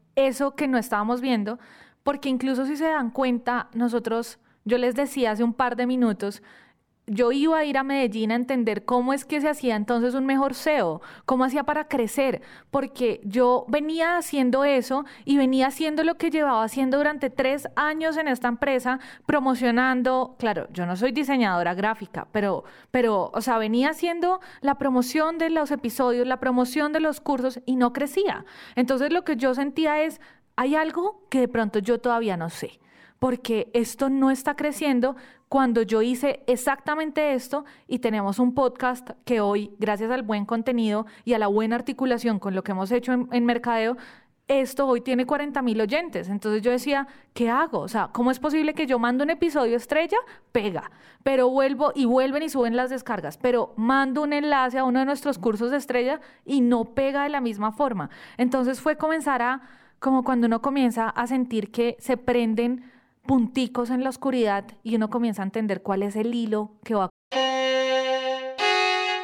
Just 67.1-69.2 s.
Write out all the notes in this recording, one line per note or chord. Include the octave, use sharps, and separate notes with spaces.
C4
F#4 G#4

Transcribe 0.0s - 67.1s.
eso que no estábamos viendo, porque incluso si se dan cuenta, nosotros, yo les decía hace un par de minutos, yo iba a ir a Medellín a entender cómo es que se hacía entonces un mejor SEO, cómo hacía para crecer, porque yo venía haciendo eso y venía haciendo lo que llevaba haciendo durante tres años en esta empresa, promocionando, claro, yo no soy diseñadora gráfica, pero, pero, o sea, venía haciendo la promoción de los episodios, la promoción de los cursos y no crecía. Entonces lo que yo sentía es, hay algo que de pronto yo todavía no sé porque esto no está creciendo cuando yo hice exactamente esto y tenemos un podcast que hoy, gracias al buen contenido y a la buena articulación con lo que hemos hecho en, mercadeo, esto hoy tiene 40 mil oyentes. Entonces yo decía, ¿qué hago? O sea, ¿cómo es posible que yo mando un episodio estrella? Pega. Pero vuelvo y vuelven y suben las descargas. Pero mando un enlace a uno de nuestros cursos de estrella y no pega de la misma forma. Entonces fue comenzar a, como cuando uno comienza a sentir que se prenden punticos en la oscuridad y uno comienza a entender cuál es el hilo que va